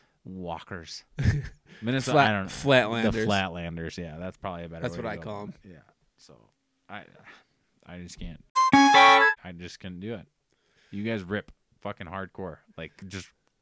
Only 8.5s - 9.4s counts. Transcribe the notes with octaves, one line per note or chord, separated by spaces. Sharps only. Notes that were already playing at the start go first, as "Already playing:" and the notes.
C6
C#4 G#5
C#4 A4 G5 B5 C#6
A5 G#6